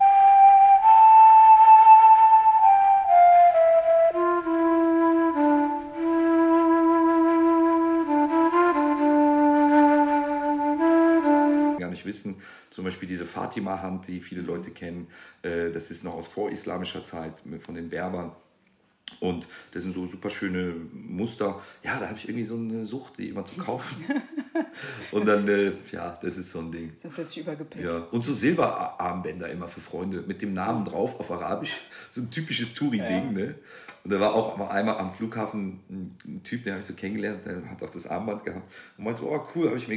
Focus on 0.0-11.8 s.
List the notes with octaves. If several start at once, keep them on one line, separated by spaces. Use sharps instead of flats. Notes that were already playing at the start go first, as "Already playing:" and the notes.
Already playing: G5
A5
G5
F5
E5
E5
F4
E4
D4
E4
D4
E4
F4
D4
D4
E4
D4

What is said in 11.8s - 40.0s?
gar nicht wissen. Zum Beispiel diese Fatima-Hand, die viele Leute kennen. Äh, Das ist noch aus vorislamischer Zeit von den Berbern. Und das sind so super schöne Muster. Ja, da habe ich irgendwie so eine Sucht, die immer zu kaufen. Und dann, äh, ja, das ist so ein Ding. Dann plötzlich übergepickt. Ja, und so Silberarmbänder immer für Freunde mit dem Namen drauf auf Arabisch. So ein typisches Touri-Ding, ne? Und da war auch mal einmal am Flughafen ein, ein Typ, den habe ich so kennengelernt, der hat auch das Armband gehabt und meinte so, oh cool, habe ich mir